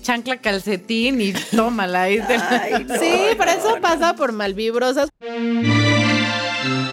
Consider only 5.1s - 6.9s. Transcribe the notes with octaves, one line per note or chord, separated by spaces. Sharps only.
A#3
A2 D4 D5 B5 D6 B6
C5 F5 A5
C3 E6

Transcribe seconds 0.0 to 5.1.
chancla calcetín y tómala. ahí Ay, no, Sí, pero eso pasa por malvibrosas